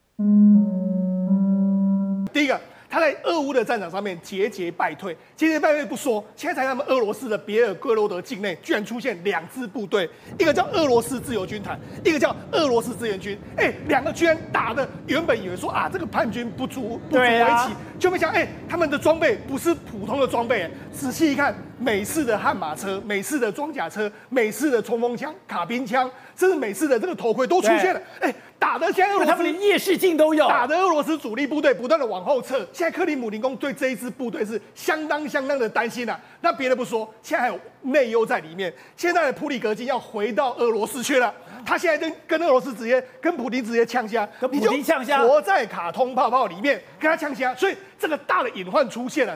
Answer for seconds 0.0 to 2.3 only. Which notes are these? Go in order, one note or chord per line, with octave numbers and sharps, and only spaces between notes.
G#3
F#3
G3
G3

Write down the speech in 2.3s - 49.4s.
第一个。他在俄乌的战场上面节节败退，节节败退不说，现在在他们俄罗斯的别尔哥罗德境内，居然出现两支部队，一个叫俄罗斯自由军团，一个叫俄罗斯志愿军。哎，两个居然打的，原本以为说啊，这个叛军不足不足为奇，啊、就没想哎，他们的装备不是普通的装备，仔细一看，美式的悍马车、美式的装甲车、美式的冲锋枪、卡宾枪，甚至美式的这个头盔都出现了，哎。打的现在俄罗斯，他们连夜视镜都有。打的俄罗斯主力部队不断的往后撤，现在克里姆林宫对这一支部队是相当相当的担心呐、啊。那别的不说，现在还有内忧在里面。现在的普里格金要回到俄罗斯去了，他现在跟跟俄罗斯直接跟普京直接呛虾，跟普京呛虾，活在卡通泡泡里面跟他呛虾，所以这个大的隐患出现了。